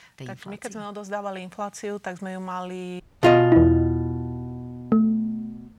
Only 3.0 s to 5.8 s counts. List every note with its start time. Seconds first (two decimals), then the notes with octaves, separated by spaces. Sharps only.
3.23 B2 F4 D#5
3.52 E2 E4
4.92 A3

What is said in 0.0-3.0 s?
tej tak inflácii. my keď sme odozdávali infláciu, tak sme ju mali